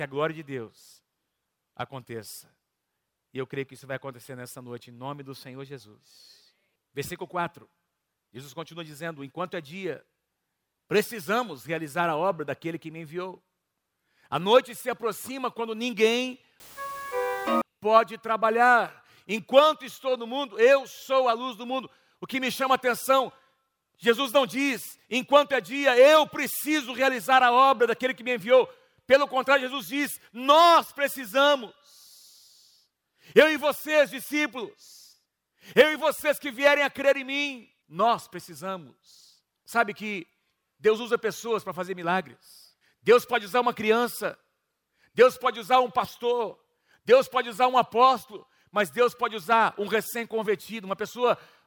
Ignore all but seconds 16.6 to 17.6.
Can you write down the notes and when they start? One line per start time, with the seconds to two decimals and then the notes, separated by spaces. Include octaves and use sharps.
16.77 C#5
17.12 G4 B4
17.47 A#3 E4 C#5 D#5 D#6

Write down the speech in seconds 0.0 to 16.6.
que a glória de Deus aconteça. E eu creio que isso vai acontecer nessa noite, em nome do Senhor Jesus. Versículo 4. Jesus continua dizendo: enquanto é dia, precisamos realizar a obra daquele que me enviou. A noite se aproxima quando ninguém